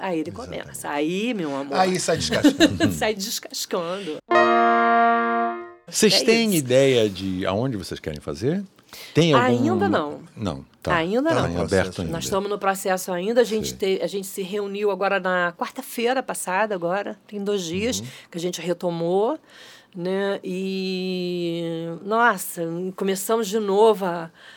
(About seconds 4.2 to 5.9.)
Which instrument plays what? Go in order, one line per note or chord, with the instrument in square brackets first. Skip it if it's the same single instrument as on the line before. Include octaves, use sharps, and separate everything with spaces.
[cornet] A#3 [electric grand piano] F4 D#5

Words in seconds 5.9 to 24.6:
Vocês É têm isso. ideia de aonde vocês querem fazer? Tem algum... Ainda não. Não, tá. Ainda tá não. aberto ainda. Nós estamos no processo ainda. A gente, te- a gente se reuniu agora na quarta-feira passada, agora, tem dois dias, Uhum. que a gente retomou. Né? E, nossa, começamos de novo a,